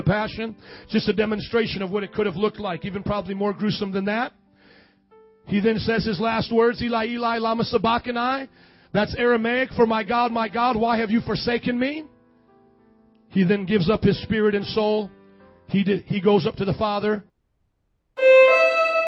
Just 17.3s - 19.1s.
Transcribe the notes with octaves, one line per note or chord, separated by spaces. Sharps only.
C5
E5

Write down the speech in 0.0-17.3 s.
Passion. Just a demonstration of what it could have looked like, even probably more gruesome than that. He then says his last words, Eli, Eli, lama sabachthani. That's Aramaic for my God, my God, why have you forsaken me? He then gives up his spirit and soul he, did, he goes up to the Father,